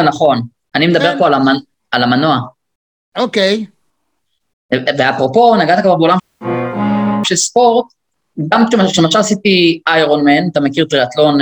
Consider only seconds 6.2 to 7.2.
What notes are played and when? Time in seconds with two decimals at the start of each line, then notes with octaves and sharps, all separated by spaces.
6.42 B2 F3
6.73 A#2 G#3 C#4